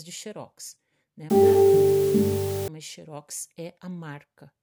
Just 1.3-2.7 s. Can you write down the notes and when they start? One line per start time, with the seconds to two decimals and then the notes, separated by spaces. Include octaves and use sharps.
1.31 G2 G4
1.41 A4
1.52 G4
1.73 D3
2.14 G2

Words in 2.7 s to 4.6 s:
mas Xerox é a marca.